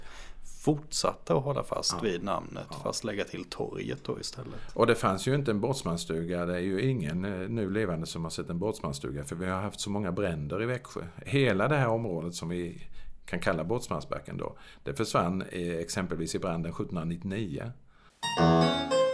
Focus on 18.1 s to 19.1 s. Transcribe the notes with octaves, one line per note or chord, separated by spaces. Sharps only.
A#5
E2
C#4
C5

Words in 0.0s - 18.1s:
Mm fortsatte att hålla fast ja. vid namnet ja. fast lägga till torget då istället. Och det fanns ju inte en båtsmansstuga. Det är ju ingen eh, nu levande som har sett en båtsmansstuga för vi har haft så många bränder i Växjö. Hela det här området som vi kan kalla Båtsmansbacken då. Det försvann exempelvis i branden 1799.